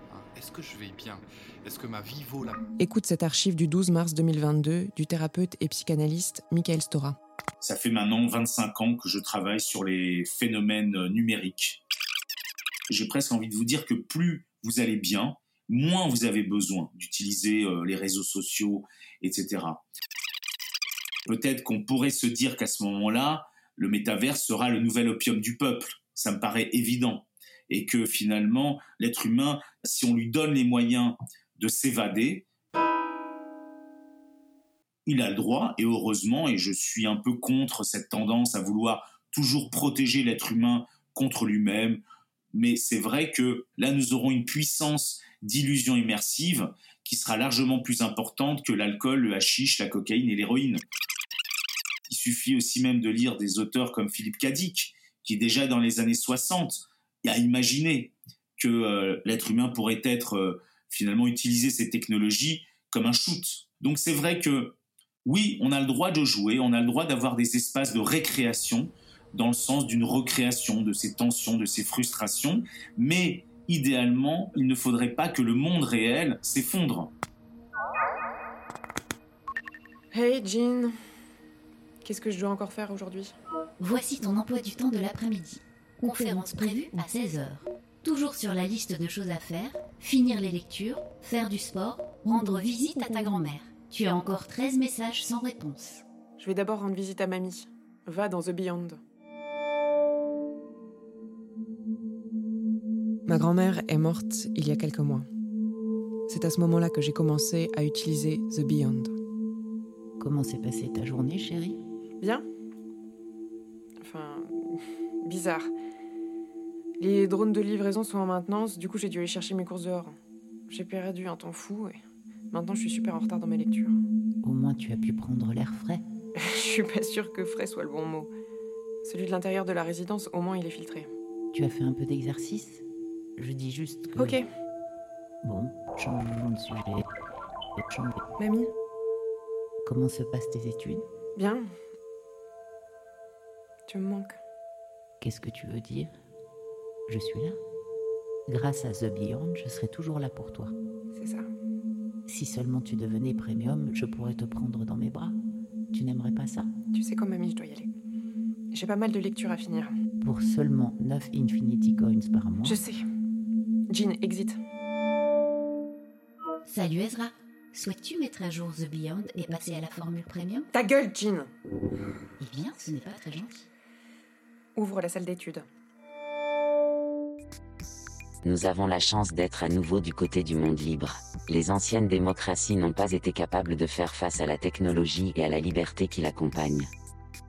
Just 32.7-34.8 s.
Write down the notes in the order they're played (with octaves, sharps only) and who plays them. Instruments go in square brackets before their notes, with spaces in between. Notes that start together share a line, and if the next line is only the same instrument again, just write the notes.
[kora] C#4 D#4 E4 B4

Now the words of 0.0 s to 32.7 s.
hein. Est-ce que je vais bien? Est-ce que ma vie vaut la... Écoute cette archive du 12 mars 2022 du thérapeute et psychanalyste Michael Stora. Ça fait maintenant 25 ans que je travaille sur les phénomènes numériques. J'ai presque envie de vous dire que plus vous allez bien, moins vous avez besoin d'utiliser euh, les réseaux sociaux, etc. Peut-être qu'on pourrait se dire qu'à ce moment-là, le métaverse sera le nouvel opium du peuple. Ça me paraît évident. Et que finalement, l'être humain, si on lui donne les moyens de s'évader,